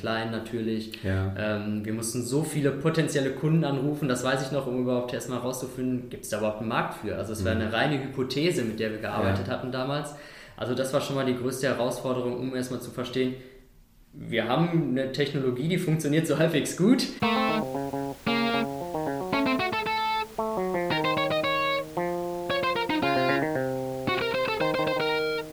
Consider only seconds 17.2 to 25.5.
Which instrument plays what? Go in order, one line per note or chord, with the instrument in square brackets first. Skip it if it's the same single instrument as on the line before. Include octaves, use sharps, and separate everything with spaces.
[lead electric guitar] A3 [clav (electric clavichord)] A#3
[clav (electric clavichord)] C4
D#3
C3
C#3
C#3
[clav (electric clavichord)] C#3 [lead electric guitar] A#3
[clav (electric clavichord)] C#3
F3
D#3
C#3
F#3
[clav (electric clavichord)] A3 [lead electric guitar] C#4
[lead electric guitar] C4
F#4
A4
A4
[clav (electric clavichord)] A3
F#3
F3
[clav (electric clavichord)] D#3 [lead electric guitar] A#4
[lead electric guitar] C5
C#5
D#5
C#5
[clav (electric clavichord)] F3
[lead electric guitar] C#5
C5
A#4
D#4
[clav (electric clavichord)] C#3 [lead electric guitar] F4
[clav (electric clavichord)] C3
C#3
D#3
C3
[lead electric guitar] F#4
A#4
C5
A4
[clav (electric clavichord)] D#3 [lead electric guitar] C5
[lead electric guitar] C5
[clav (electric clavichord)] D#3
[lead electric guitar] C5
[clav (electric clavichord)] D#3 [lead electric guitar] A#4